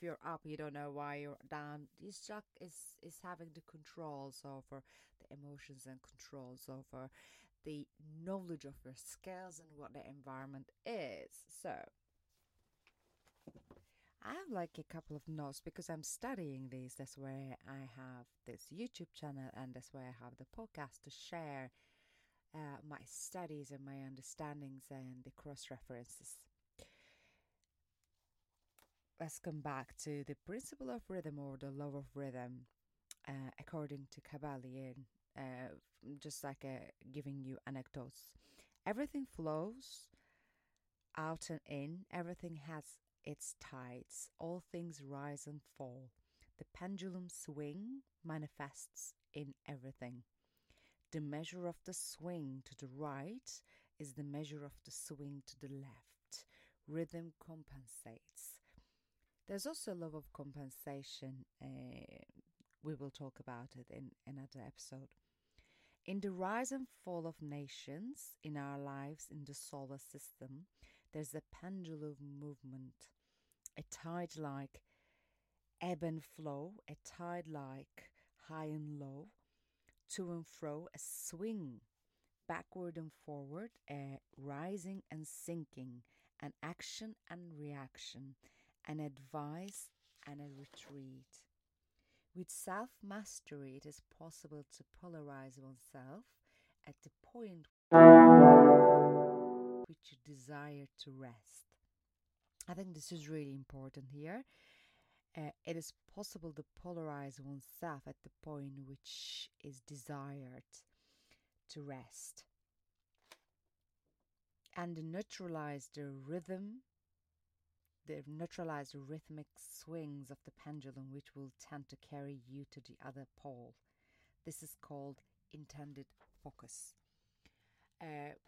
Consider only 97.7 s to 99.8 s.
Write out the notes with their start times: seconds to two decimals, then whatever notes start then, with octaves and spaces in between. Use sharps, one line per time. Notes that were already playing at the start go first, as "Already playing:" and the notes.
97.93 B2 E3 G3 B3
98.37 D3